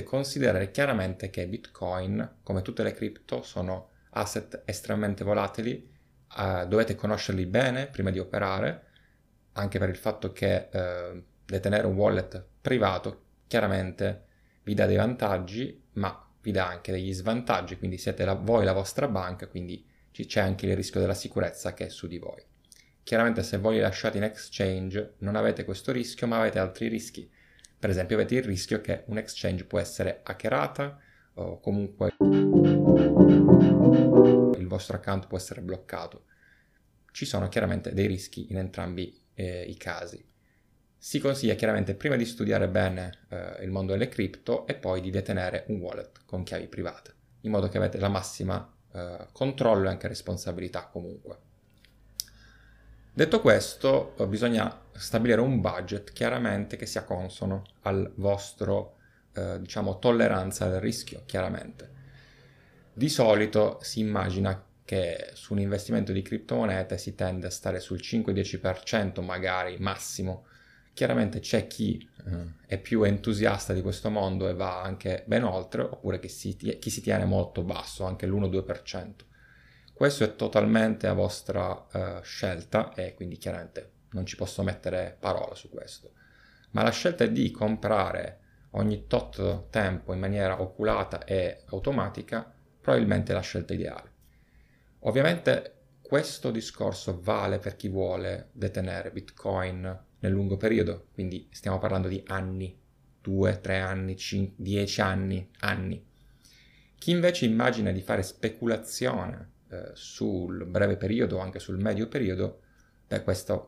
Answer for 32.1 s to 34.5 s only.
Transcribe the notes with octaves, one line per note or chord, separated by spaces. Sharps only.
D3 G3 D4 G4
G2 D3 F3
D2 D3 F3 C4 D#4
F2 D3 G3 D4
F2 C3 G3 D4
C3 D#3 B3
B2 B3 D#4 G4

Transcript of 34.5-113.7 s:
il vostro account può essere bloccato. Ci sono chiaramente dei rischi in entrambi eh, i casi. Si consiglia chiaramente prima di studiare bene eh, il mondo delle cripto e poi di detenere un wallet con chiavi private, in modo che avete la massima eh, controllo e anche responsabilità comunque. Detto questo, eh, bisogna stabilire un budget chiaramente che sia consono al vostro, eh, diciamo, tolleranza al rischio, chiaramente. Di solito si immagina che su un investimento di criptomonete si tende a stare sul 5-10% magari massimo. Chiaramente c'è chi eh, è più entusiasta di questo mondo e va anche ben oltre, oppure si, chi si tiene molto basso, anche l'1-2%. Questo è totalmente a vostra uh, scelta e quindi chiaramente non ci posso mettere parola su questo. Ma la scelta è di comprare ogni tot tempo in maniera oculata e automatica, probabilmente è la scelta ideale. Ovviamente questo discorso vale per chi vuole detenere Bitcoin nel lungo periodo, quindi stiamo parlando di anni, 2, 3 anni, 5, 10 anni, anni. Chi invece immagina di fare speculazione eh, sul breve periodo o anche sul medio periodo, beh, questo,